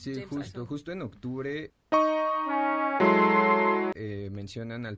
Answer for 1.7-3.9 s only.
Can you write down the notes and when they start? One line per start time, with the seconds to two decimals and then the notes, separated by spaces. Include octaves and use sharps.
1.92 D#4 D#5 C#6
2.47 C#4
3.00 F#3 G#3 E4 A4 C6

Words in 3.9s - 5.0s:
eh, mencionan al